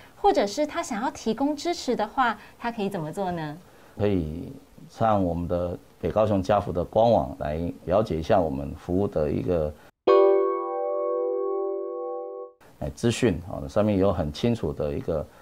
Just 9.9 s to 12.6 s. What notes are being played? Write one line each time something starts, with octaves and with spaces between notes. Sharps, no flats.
F4 G4 B4 D5 G5 C#6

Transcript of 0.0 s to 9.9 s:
或者是他想要提供支持的话，他可以怎么做呢？可以上我们的北高雄家福的官网来了解一下我们服务的一个